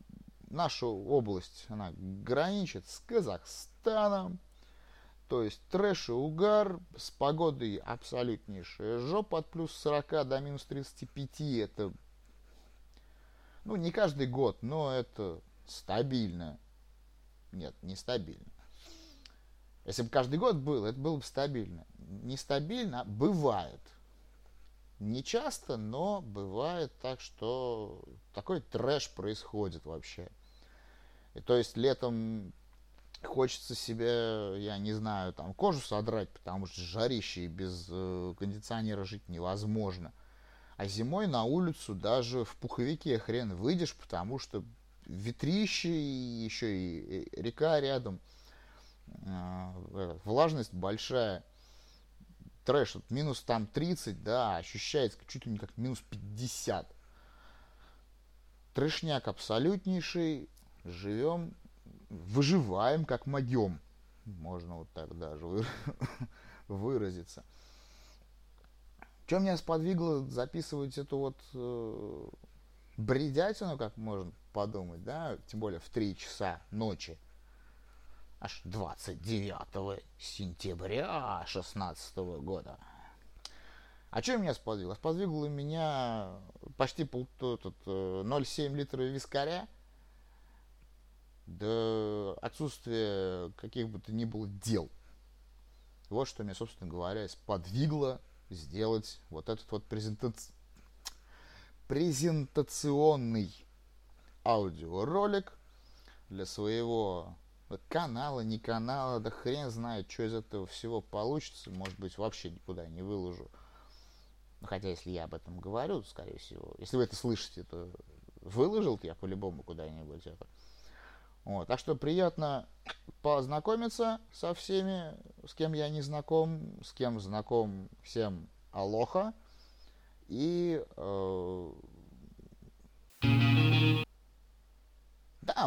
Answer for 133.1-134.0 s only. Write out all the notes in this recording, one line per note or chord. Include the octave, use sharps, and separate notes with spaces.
A#2 C#3
C#3
D#3
D#3